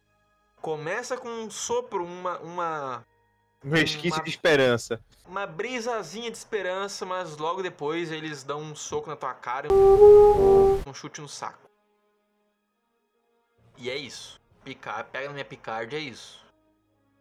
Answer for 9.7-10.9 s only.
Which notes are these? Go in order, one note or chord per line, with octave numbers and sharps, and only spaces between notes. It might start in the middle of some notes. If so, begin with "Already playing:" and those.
Already playing: G4
G#4
G2 D3 G3 A#3 G4